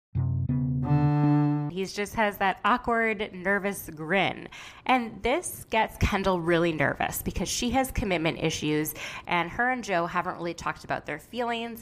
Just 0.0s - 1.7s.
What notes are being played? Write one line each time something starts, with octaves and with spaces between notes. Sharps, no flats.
F#2 C3
E1 C#3 B3
D3
D4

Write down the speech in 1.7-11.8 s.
He just has that awkward, nervous grin. And this gets Kendall really nervous because she has commitment issues and her and Joe haven't really talked about their feelings.